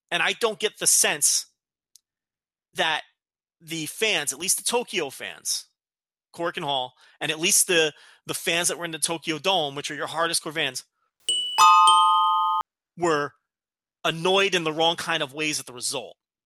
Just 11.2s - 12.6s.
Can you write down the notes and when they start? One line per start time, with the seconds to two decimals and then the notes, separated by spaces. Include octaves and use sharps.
11.29 F#7
11.58 A5 C6 D#6
11.87 G7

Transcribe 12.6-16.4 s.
were annoyed in the wrong kind of ways at the result.